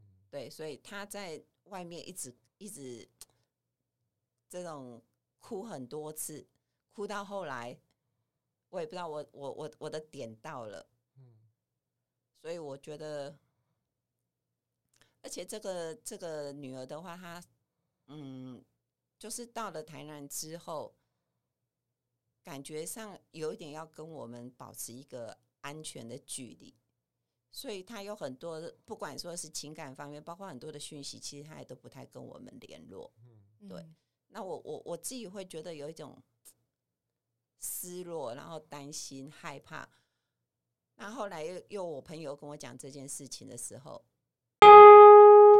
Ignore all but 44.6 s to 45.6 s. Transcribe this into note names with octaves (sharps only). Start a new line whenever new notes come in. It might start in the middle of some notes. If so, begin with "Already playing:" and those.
G#4